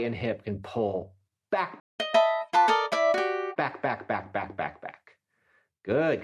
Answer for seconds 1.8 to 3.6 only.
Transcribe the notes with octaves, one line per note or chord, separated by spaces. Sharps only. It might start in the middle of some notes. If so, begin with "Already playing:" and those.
D#5
D#5 E5 A5 B5
F4 B4 A5 D6
A4 A#4 D5 D#5
E4 D5 E5
F#4 G4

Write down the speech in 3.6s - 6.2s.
back, back, back, back, back, back. Good,